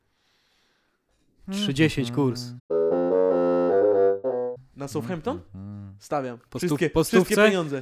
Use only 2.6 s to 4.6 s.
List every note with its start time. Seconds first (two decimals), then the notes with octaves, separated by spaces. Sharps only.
2.70 E2
2.91 F2
3.10 F#2
3.31 F2
3.69 G2
3.81 G#2
3.92 G2
4.24 C3
4.29 B2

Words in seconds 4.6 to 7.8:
Na Southampton? Mhm. Stawiam. Po stu- Wszystkie, po wszystkie stówce? pieniądze.